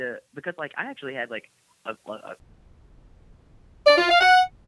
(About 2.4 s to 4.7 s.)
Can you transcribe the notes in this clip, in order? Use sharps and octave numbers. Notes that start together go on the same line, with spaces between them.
D5
F4
F5
F#5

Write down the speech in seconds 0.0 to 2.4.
to because like I actually had like a, a